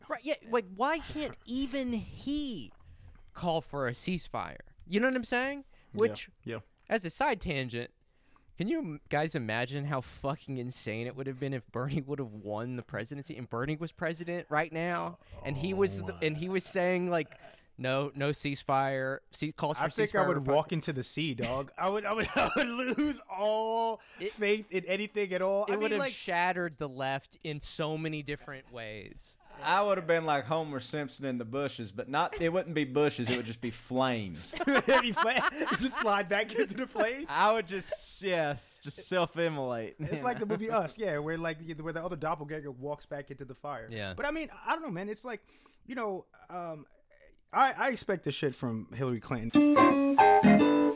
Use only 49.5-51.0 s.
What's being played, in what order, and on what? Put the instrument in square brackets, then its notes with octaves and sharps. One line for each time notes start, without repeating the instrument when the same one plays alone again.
[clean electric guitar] D4
D4 E4 F#4 G4 C5 C#5
C#4
G#4 D#5 G5 A5
E2 G#3 C#4 D#5 F5
D4 A4 B4